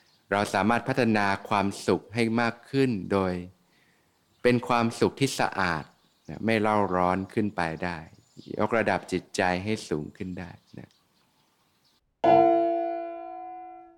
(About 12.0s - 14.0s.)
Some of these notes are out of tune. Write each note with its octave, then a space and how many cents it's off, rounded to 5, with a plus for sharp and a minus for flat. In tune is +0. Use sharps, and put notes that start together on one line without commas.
E4 +45 A#4 -40 F#5 -15